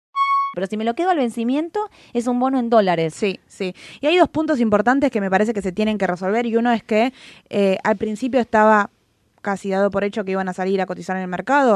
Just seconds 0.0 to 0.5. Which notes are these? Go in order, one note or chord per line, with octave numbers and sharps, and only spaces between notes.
C#6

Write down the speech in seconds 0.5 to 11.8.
Pero si me lo quedo al vencimiento, es un bono en dólares. Sí, sí. Y hay dos puntos importantes que me parece que se tienen que resolver. Y uno es que eh, al principio estaba casi dado por hecho que iban a salir a cotizar en el mercado.